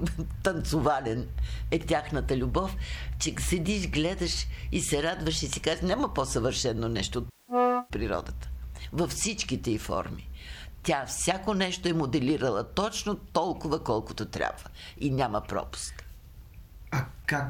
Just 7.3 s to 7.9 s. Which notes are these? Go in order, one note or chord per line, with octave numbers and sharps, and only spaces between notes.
B3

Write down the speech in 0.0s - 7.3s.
танцовален е тяхната любов, че седиш, гледаш и се радваш и си казваш, няма по-съвършено нещо от